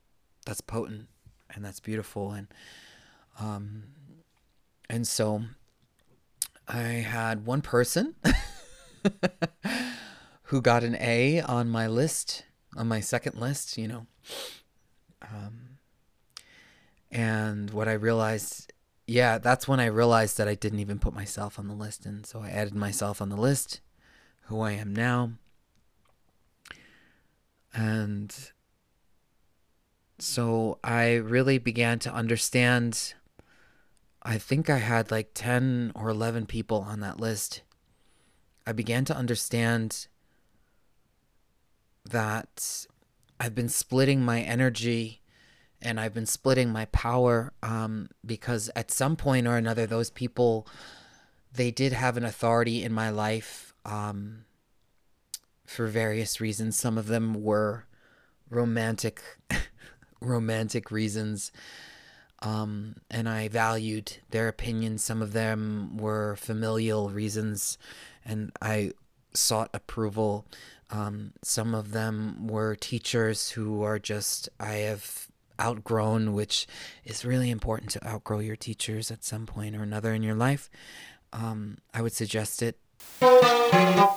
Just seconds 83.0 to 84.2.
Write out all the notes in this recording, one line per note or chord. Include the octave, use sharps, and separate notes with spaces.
B3
A#3
F3
G3